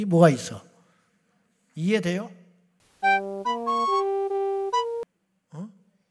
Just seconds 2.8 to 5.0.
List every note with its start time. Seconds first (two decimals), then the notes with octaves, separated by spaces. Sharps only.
3.03 G3 G5
3.45 A#3 B5
3.67 C#6
3.88 G4
4.30 G4
4.73 A#4 B5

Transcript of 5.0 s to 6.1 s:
어?